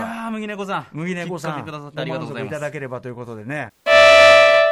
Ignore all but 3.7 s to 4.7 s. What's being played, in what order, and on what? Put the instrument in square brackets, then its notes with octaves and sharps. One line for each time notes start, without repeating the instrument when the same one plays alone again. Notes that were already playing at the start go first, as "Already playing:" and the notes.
[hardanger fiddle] D5 E5